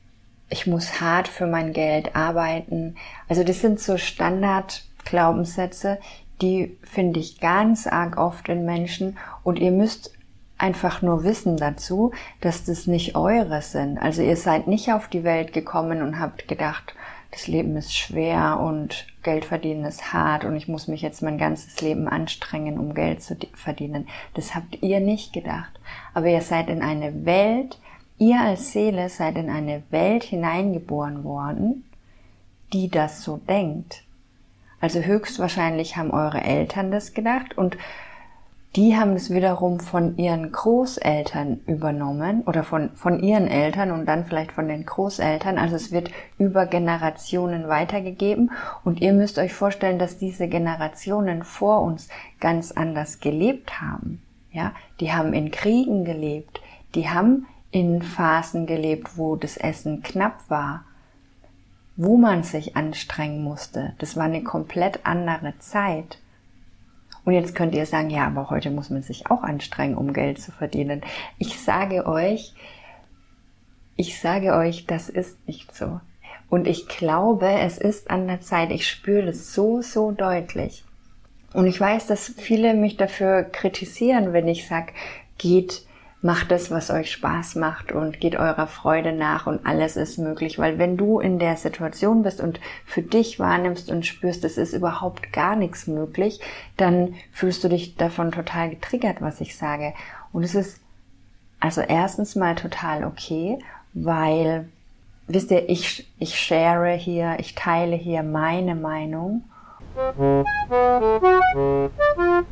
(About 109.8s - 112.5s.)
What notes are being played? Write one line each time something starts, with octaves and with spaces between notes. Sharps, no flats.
C4
C#3
G#5
B3
A3
F#4
F#5
C#3
D5
F4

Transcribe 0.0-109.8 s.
ich muss hart für mein Geld arbeiten. Also das sind so Standard-Glaubenssätze, die finde ich ganz arg oft in Menschen und ihr müsst einfach nur Wissen dazu, dass das nicht eure sind. Also ihr seid nicht auf die Welt gekommen und habt gedacht, das Leben ist schwer und Geld verdienen ist hart und ich muss mich jetzt mein ganzes Leben anstrengen, um Geld zu verdienen. Das habt ihr nicht gedacht. Aber ihr seid in eine Welt, ihr als Seele seid in eine Welt hineingeboren worden, die das so denkt. Also höchstwahrscheinlich haben eure Eltern das gedacht und die haben es wiederum von ihren Großeltern übernommen oder von, von ihren Eltern und dann vielleicht von den Großeltern. Also es wird über Generationen weitergegeben und ihr müsst euch vorstellen, dass diese Generationen vor uns ganz anders gelebt haben. Ja, die haben in Kriegen gelebt. Die haben in Phasen gelebt, wo das Essen knapp war, wo man sich anstrengen musste. Das war eine komplett andere Zeit. Und jetzt könnt ihr sagen, ja, aber heute muss man sich auch anstrengen, um Geld zu verdienen. Ich sage euch, ich sage euch, das ist nicht so. Und ich glaube, es ist an der Zeit. Ich spüre das so, so deutlich. Und ich weiß, dass viele mich dafür kritisieren, wenn ich sage, geht macht das, was euch Spaß macht und geht eurer Freude nach und alles ist möglich. Weil wenn du in der Situation bist und für dich wahrnimmst und spürst, es ist überhaupt gar nichts möglich, dann fühlst du dich davon total getriggert, was ich sage. Und es ist also erstens mal total okay, weil, wisst ihr, ich, ich share hier, ich teile hier meine Meinung,